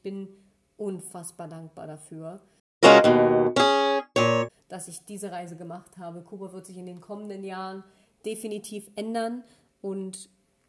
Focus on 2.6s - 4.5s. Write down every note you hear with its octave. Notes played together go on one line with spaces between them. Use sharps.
C#3 G#3 C#4 F4 F#4 A#4
D#2 B2
C#4 G#4
A#2 C#5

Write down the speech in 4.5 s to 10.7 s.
dass ich diese Reise gemacht habe. Kuba wird sich in den kommenden Jahren definitiv ändern und